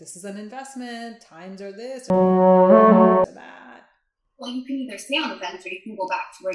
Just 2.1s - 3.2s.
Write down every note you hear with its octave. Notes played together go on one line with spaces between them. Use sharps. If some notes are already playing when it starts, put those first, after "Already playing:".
Already playing: F#3
A3
F#3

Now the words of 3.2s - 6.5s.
or that. Well, you can either stay on the fence or you can go back to where